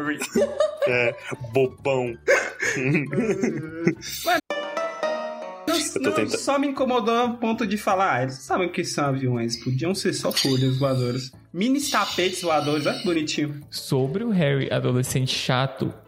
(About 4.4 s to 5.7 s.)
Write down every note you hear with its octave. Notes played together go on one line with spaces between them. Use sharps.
D5
D#3
E5
A#3 D#5
F#3